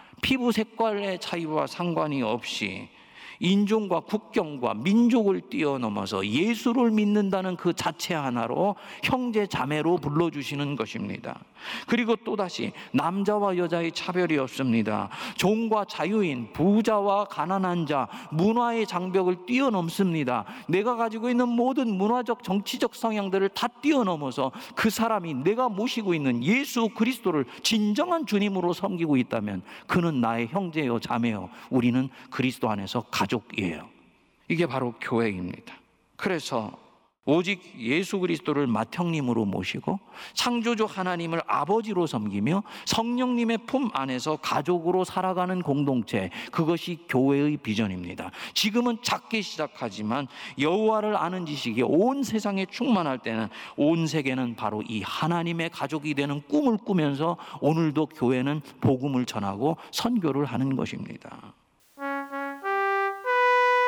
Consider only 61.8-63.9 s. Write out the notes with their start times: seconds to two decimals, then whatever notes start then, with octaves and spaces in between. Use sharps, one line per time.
62.00 C#4
62.32 C#4
62.64 G4
63.27 B4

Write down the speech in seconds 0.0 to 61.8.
피부 색깔의 차이와 상관이 없이 인종과 국경과 민족을 뛰어넘어서 예수를 믿는다는 그 자체 하나로 형제 자매로 불러주시는 것입니다. 그리고 또다시 남자와 여자의 차별이 없습니다. 종과 자유인, 부자와 가난한 자, 문화의 장벽을 뛰어넘습니다. 내가 가지고 있는 모든 문화적, 정치적 성향들을 다 뛰어넘어서 그 사람이 내가 모시고 있는 예수 그리스도를 진정한 주님으로 섬기고 있다면 그는 나의 형제요, 자매요. 우리는 그리스도 안에서 가 족이에요. 이게 바로 교회입니다. 그래서 오직 예수 그리스도를 맏형님으로 모시고 창조주 하나님을 아버지로 섬기며 성령님의 품 안에서 가족으로 살아가는 공동체 그것이 교회의 비전입니다. 지금은 작게 시작하지만 여호와를 아는 지식이 온 세상에 충만할 때는 온 세계는 바로 이 하나님의 가족이 되는 꿈을 꾸면서 오늘도 교회는 복음을 전하고 선교를 하는 것입니다.